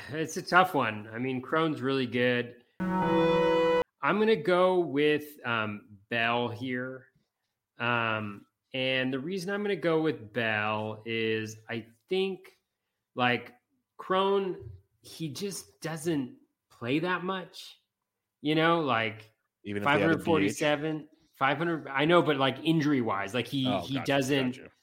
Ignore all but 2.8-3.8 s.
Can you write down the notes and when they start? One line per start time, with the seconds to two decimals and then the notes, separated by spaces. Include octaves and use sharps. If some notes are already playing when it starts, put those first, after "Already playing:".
Already playing: E3 F#3
3.02 E3 B4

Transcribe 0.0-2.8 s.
It's a tough one. I mean, Cron's really good.